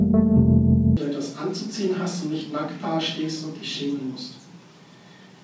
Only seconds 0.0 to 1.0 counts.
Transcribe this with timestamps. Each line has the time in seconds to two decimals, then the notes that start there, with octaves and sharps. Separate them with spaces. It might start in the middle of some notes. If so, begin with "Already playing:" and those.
Already playing: G1 F2 C3 E3 G3 A3 A#3
0.14 A3
0.36 G1 F2 C3 E3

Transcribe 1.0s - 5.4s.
du etwas anzuziehen hast und nicht nackt dastehst und dich schämen musst.